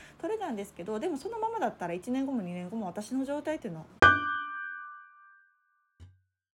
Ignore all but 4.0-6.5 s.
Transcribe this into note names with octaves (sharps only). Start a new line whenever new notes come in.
D6 F#6 G6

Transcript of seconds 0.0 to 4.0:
取れたんですけどでもそのままだったら1年後も2年後も私の状態っていうのは